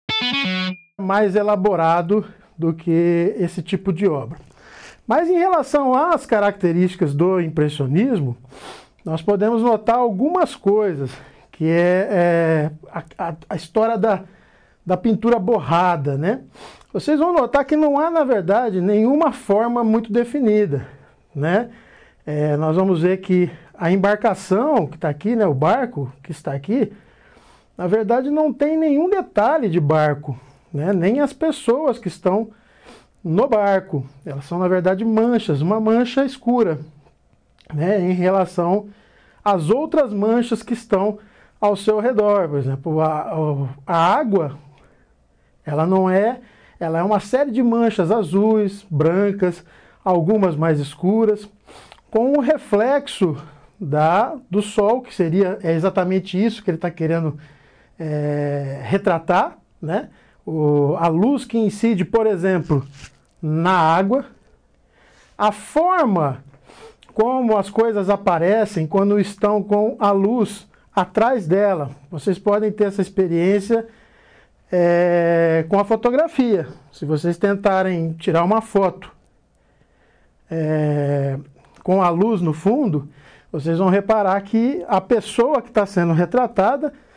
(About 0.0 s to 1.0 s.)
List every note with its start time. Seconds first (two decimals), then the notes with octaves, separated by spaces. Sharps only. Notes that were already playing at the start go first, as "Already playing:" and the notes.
0.10 A4
0.21 B3
0.33 C#4
0.44 F#3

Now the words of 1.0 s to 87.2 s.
mais elaborado do que esse tipo de obra. Mas em relação às características do impressionismo, nós podemos notar algumas coisas, que é, é a, a, a, história da, da pintura borrada, né? Vocês vão notar que não há, na verdade, nenhuma forma muito definida, né? É, nós vamos ver que a embarcação que está aqui, né, o barco que está aqui, na verdade não tem nenhum detalhe de barco, né, nem as pessoas que estão no barco. Elas são, na verdade, manchas, uma mancha escura, né, em relação às outras manchas que estão ao seu redor. Por exemplo, a, a água, ela não é, ela é uma série de manchas azuis, brancas, algumas mais escuras, com o reflexo da, do sol, que seria é exatamente isso que ele está querendo é, retratar, né? O, a luz que incide, por exemplo, na água, a forma como as coisas aparecem quando estão com a luz atrás dela. Vocês podem ter essa experiência é, com a fotografia. Se vocês tentarem tirar uma foto é, com a luz no fundo, vocês vão reparar que a pessoa que está sendo retratada